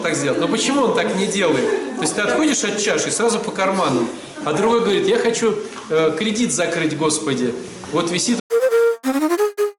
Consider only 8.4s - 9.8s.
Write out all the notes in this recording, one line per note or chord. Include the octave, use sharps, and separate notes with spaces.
A#4
C5
A#4
C4
C#4
D#4
F4
G#4
G#4